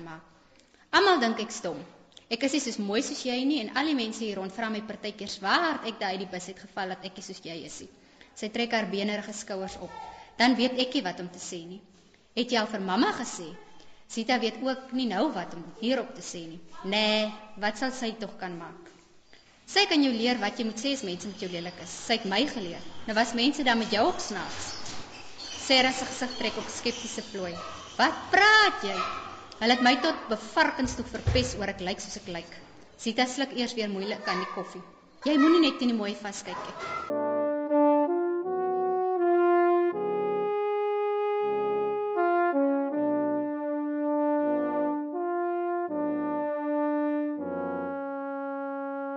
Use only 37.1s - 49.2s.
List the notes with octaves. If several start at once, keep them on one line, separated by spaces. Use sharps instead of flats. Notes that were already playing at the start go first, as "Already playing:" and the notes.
Already playing: B2 A3 D4
D4
F4
F#2 F3 B3 F#4
F4
F#2 D3 F#3 B3 G#4
F2 C#3 G#3
F4
C#4
B2 F#3 A3 D4
F2 F3 B3
F4
A2 F#3 B3 D4
F#2 F3 B3 C#4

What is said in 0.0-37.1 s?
maak. Almal dink ek stom. Ek is nie soos mooi soos jy nie en al die mense hier rond vra my partykeer swaar ek daai die bus het geval dat ek nie soos jy is nie. Sy trek haar benerige skouers op. Dan weet ek nie wat om te sê nie. Het jy al vir mamma gesê? Sita weet ook nie nou wat om hierop te sê nie. Nee, wat sal sy tog kan maak? Sy kan jou leer wat jy moet sê as mense met jou lelik is. Sy het my geleer. Nou was mense dan met jou ook snaaks. Sarah se gesig trek op skeptiese plooi. "Wat praat jy?" Hulle het my tot bevarkings toe verpes oor ek lyk soos ek lyk. Sita sluk eers weer moeilik aan die koffie. "Jy moenie net in die mooi vaskyk nie.